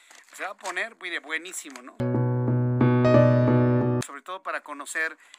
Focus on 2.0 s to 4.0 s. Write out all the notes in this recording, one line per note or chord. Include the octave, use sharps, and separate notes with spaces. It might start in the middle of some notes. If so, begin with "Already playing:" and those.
Already playing: B2 C#5
B2
B2
B2
D#5
B2 D5
B2
B2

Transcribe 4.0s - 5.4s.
Sobre todo para conocer